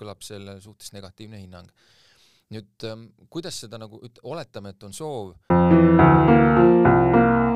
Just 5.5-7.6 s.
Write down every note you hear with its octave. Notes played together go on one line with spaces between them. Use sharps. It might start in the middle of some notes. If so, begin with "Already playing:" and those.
Already playing: F2
E3
D2
A#3
F3
C2
A#3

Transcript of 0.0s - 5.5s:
kõlab selle suhtes negatiivne hinnang. Nüüd ähm, kuidas seda nagu, oletame, et on soov